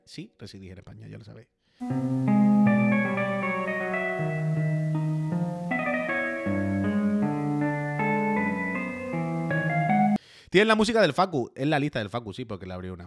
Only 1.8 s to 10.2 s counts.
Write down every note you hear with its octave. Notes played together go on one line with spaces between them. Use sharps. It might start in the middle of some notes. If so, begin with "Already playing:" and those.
Already playing: B3
C3
G#3
B2 D5
C#5
G3
D5
F#3 C#5
D#5
F#3
E5
D#3
D#3
D#4
F3
B3 E5
D#5
D5
D#5
E4 C#5
G2
G#3
D3
D4
G#3 A4
F#2 B4
B3 C5
E3
D#3 C#5
F5
G#3 F#5